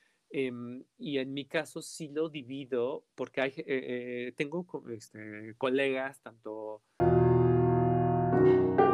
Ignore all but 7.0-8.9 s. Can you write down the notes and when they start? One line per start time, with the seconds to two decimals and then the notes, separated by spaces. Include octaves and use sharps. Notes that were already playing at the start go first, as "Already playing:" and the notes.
Already playing: E2 B2 F4
8.33 F#2 D#3 F#4
8.78 G4